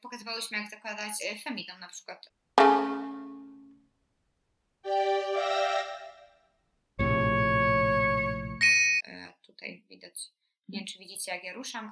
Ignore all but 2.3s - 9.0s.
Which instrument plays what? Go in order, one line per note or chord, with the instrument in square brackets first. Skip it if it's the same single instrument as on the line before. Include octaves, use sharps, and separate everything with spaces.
[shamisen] C#3 A3
[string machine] G4 D5 G5
D5 E5 F5 G5 E6 A#6
[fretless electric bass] A#1 A2 C3 [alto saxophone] C#5
[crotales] A#6 C#7 D#7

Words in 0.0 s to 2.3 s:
pokazywałyśmy jak zakładać e, femidom na przykład,